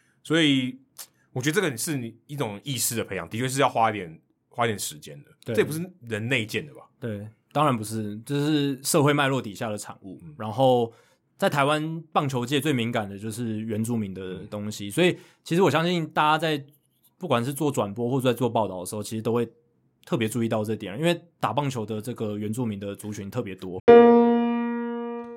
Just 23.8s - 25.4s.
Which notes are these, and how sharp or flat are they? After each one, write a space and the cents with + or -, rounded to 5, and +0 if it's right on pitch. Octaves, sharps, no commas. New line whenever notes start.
A#3 +20